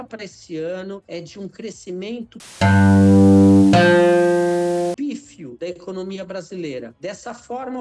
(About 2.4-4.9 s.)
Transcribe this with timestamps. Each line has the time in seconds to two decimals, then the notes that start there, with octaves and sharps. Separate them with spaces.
2.61 G2
3.73 F3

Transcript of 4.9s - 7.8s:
pífio da economia brasileira. Dessa forma,